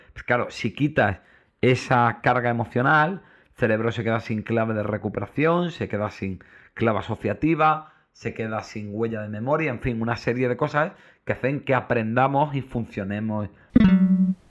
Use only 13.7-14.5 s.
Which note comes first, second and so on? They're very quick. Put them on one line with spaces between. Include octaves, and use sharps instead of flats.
B3 A3 F#3 G3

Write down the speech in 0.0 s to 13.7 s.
Pues claro, si quitas esa carga emocional, el cerebro se queda sin clave de recuperación, se queda sin clave asociativa, se queda sin huella de memoria, en fin, una serie de cosas que hacen que aprendamos y funcionemos